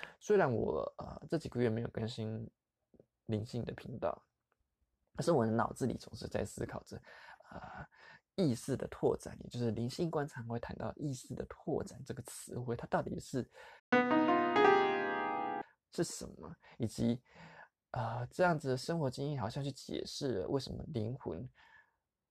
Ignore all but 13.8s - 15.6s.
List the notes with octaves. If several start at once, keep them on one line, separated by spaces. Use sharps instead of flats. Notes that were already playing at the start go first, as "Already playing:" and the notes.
B3
D#4
F4
G#4
G4